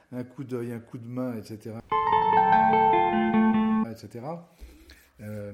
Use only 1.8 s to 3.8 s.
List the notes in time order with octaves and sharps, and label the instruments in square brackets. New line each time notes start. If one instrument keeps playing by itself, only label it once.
[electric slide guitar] A4 [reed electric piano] C6
[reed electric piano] A#5
[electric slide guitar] A4
[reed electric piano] A5
[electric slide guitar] A4 [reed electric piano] G5
[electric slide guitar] A3 [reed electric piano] G5
[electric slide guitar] A4
F4
A3
A3
A3